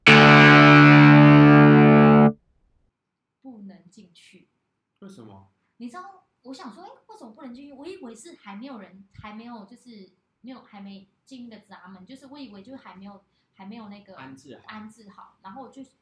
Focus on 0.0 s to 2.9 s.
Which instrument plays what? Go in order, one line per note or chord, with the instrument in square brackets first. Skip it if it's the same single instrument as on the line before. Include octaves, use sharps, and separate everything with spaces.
[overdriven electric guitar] D2 D3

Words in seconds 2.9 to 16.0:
不能进去。为什么？你知道，我想说，哎，为什么不能进去？我以为是还没有人，还没有，就是没有，还没进那个闸门，就是我以为就是还没有。还没有那个安置安置好，然后我就